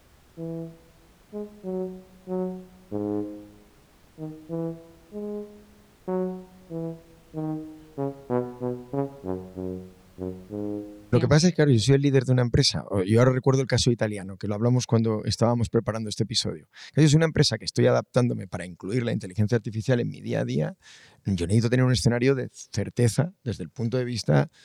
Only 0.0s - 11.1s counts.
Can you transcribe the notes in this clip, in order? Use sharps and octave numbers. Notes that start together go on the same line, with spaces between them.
E3
G#3
F#3
F#3
G#2
D#3
E3
G#3
F#3
E3
D#3
C#3
B2
B2
C#3
F#2
F#2
F#2
G#2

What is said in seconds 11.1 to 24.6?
Lo que pasa es que, claro, yo soy el líder de una empresa. Yo ahora recuerdo el caso italiano, que lo hablamos cuando estábamos preparando este episodio. Yo soy una empresa que estoy adaptándome para incluir la inteligencia artificial en mi día a día. Yo necesito tener un escenario de certeza desde el punto de vista,